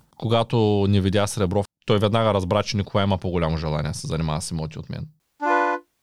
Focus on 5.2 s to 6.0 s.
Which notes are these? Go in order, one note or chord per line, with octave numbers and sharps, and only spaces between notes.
D4 F4 B4